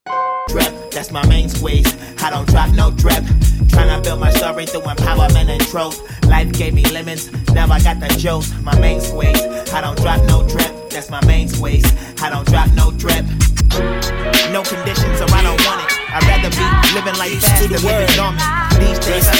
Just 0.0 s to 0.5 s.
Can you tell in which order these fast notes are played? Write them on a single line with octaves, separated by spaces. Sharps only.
F#5 C6 C5